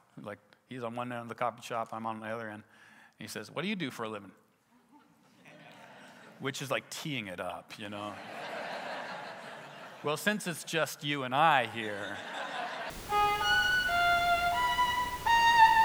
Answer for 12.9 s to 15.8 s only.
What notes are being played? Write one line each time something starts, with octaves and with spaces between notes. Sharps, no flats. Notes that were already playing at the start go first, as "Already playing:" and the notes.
G#4
F#6
F5
B5
A#5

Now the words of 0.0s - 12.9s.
like, he's on one end of the coffee shop, I'm on the other end. And he says, What do you do for a living? Which is like teeing it up, you know? well, since it's just you and I here